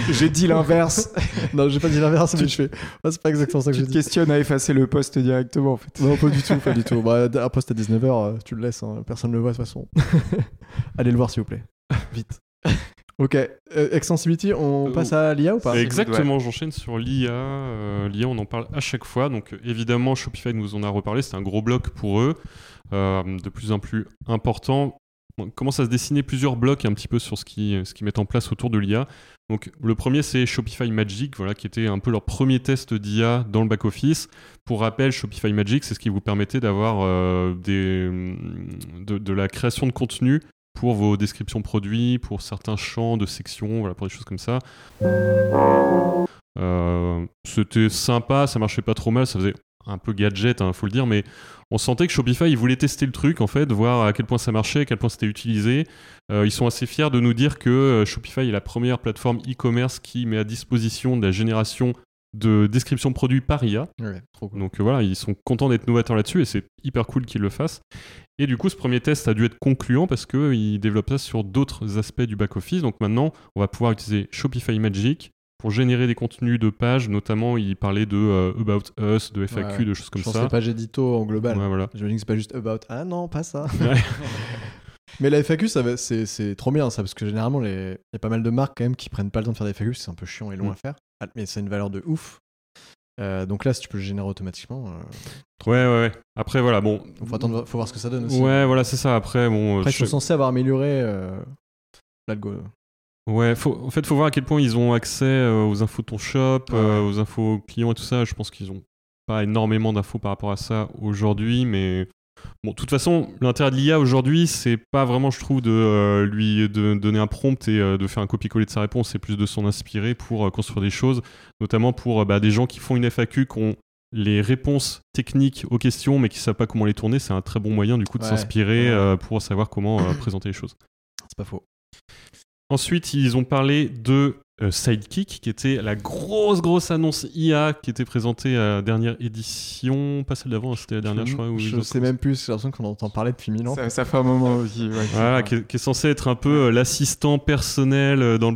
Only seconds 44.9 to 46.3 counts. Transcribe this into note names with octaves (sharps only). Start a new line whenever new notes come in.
G#2 F#3 C5
C#2 C#5
F3 F#3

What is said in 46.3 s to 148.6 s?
Euh, c'était sympa, ça marchait pas trop mal, ça faisait un peu gadget, hein, faut le dire, mais on sentait que Shopify, ils voulaient tester le truc, en fait, voir à quel point ça marchait, à quel point c'était utilisé. Euh, ils sont assez fiers de nous dire que euh, Shopify est la première plateforme e-commerce qui met à disposition de la génération de description produit par IA. Ouais, trop cool. Donc euh, voilà, ils sont contents d'être novateurs là-dessus et c'est hyper cool qu'ils le fassent. Et du coup, ce premier test a dû être concluant parce qu'ils développent ça sur d'autres aspects du back-office. Donc maintenant, on va pouvoir utiliser Shopify Magic pour générer des contenus de pages. Notamment, ils parlaient de euh, About Us, de FAQ, Ouais. de choses comme Je pense ça. c'est pas édito en global. Ouais, voilà. Je que c'est pas juste about. Ah non, pas ça. Mais la FAQ, c'est trop bien ça, parce que généralement, il y a pas mal de marques quand même qui prennent pas le temps de faire des FAQ, c'est un peu chiant et long Mm. à faire. Ah, Mais c'est une valeur de ouf. Euh, donc là, si tu peux le générer automatiquement, euh, Ouais, ouais, ouais. Après, voilà, bon. faut, attendre, faut voir ce que ça donne aussi. Ouais, voilà, c'est ça. Après, bon. Après, euh, ils sont je- censés avoir amélioré euh, l'algo. Ouais, faut, en fait, faut voir à quel point ils ont accès euh, aux infos de ton shop, euh, aux infos clients et tout ça. Je pense qu'ils ont pas énormément d'infos par rapport à ça aujourd'hui, mais bon, de toute façon, l'intérêt de l'IA aujourd'hui, c'est pas vraiment, je trouve, de euh, lui de donner un prompt et euh, de faire un copier-coller de sa réponse. C'est plus de s'en inspirer pour euh, construire des choses, notamment pour bah, des gens qui font une FAQ, qui ont les réponses techniques aux questions, mais qui savent pas comment les tourner. C'est un très bon moyen, du coup, de s'inspirer Ouais. pour savoir comment présenter les choses. C'est pas faux. Ensuite, ils ont parlé de Sidekick, qui était la grosse, grosse annonce IA qui était présentée à la dernière édition. Pas celle d'avant, c'était la dernière, je crois. où je sais même plus, j'ai l'impression qu'on entend parler depuis mille ans. Ça, ça fait un moment aussi. ouais. Voilà, qui est, qui est censé être un peu euh, l'assistant personnel euh, dans le